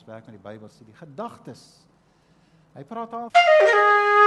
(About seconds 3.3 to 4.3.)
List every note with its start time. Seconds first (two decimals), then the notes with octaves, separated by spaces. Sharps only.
3.34 F5
3.47 D#5
3.60 G4
3.66 A#4
3.73 G#4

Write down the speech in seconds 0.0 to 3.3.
werk met die Bybel sê die gedagtes. Hy praat aan